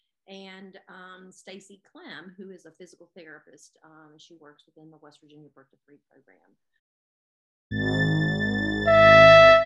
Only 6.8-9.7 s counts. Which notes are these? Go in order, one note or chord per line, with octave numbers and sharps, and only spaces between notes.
G#1 A6
E5